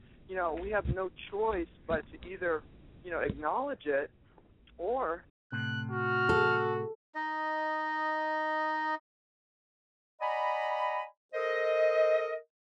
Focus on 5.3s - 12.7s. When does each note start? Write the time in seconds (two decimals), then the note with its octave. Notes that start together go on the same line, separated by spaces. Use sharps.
5.52 A2 C3 F#6
5.91 F#4 F6
6.29 A4
7.15 D#4 D#5
10.20 D5 D#5 F#5 G#5 A#5 B5
11.34 A4 A#4 C5 D#5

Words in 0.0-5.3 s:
you know, we have no choice but to either, you know, acknowledge it, or